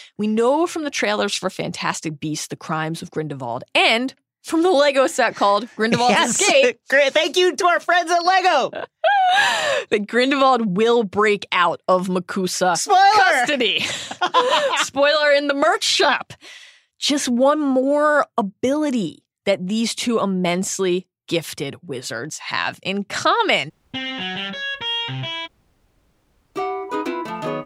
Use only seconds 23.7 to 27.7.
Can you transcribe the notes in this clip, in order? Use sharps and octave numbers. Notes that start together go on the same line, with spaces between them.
C4
F#3
G3
C#5
A#4
C3
E4
E4 G4 F#5
D#4 G#4 B4
C4 E4 F4 B4
F3 A3
D#3 F#3 B3 G#4 C#5